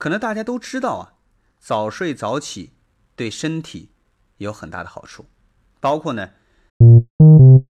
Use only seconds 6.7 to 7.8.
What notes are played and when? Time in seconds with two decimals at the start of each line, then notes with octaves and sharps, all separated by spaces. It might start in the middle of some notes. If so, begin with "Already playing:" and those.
6.80 A#2
7.20 D#3
7.39 C3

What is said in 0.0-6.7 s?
可能大家都知道啊，早睡早起对身体有很大的好处，包括呢，